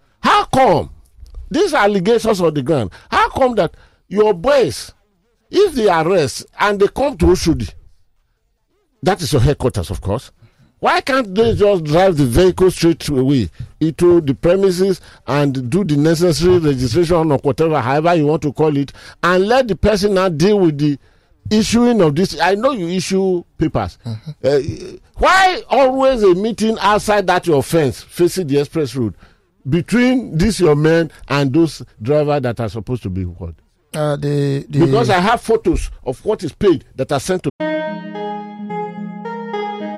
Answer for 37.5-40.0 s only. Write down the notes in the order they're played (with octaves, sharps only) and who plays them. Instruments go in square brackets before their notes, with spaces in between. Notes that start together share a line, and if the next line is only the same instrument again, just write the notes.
[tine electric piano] F3 [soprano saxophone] D#4
[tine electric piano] G#3
[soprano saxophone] G#4
[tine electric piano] G#3
[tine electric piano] F3 [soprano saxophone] G#4
[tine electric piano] G#3
[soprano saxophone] A#4
G#4
[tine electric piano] G#3 [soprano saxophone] D#4